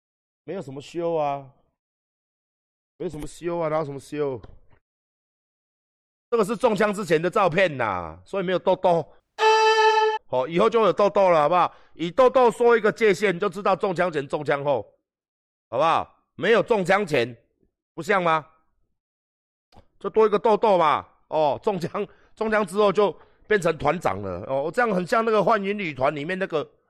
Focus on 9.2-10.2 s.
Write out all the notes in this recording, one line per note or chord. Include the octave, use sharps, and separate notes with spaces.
A4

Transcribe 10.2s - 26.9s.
好，以后就有痘痘了，好不好？以痘痘说一个界限，你就知道中枪前、中枪后，好不好？没有中枪前，不像吗？就多一个痘痘嘛。哦，中枪，中枪之后就变成团长了。哦，这样很像那个幻影旅团里面那个